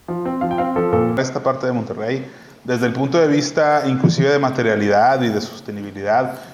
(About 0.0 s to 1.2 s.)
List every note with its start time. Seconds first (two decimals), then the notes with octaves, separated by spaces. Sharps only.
0.08 F3
0.25 C4
0.41 F3 F5
0.51 G5
0.58 C4 F5
0.76 F3 A4
0.92 A#2 A4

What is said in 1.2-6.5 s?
esta parte de Monterrey desde el punto de vista inclusive de materialidad y de sostenibilidad.